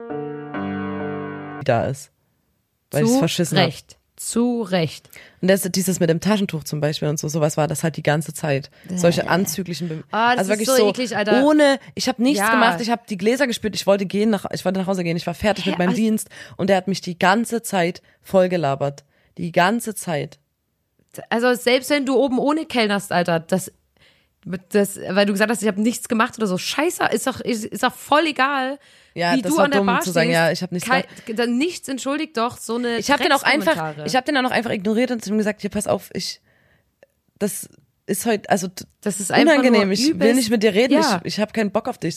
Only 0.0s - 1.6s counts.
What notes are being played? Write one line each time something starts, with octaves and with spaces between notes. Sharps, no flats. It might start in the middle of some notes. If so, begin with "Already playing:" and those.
Already playing: A#3
D3
G2
D3